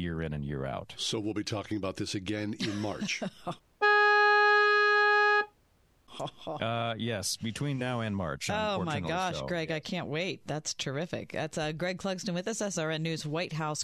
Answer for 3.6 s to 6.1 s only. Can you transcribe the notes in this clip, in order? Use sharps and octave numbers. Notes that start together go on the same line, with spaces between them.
G#4 G#5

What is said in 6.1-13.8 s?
uh, yes, between now and March. Oh my gosh, so. Greg, I can't wait. That's terrific. That's uh, Greg Clugston with us, SRN News White House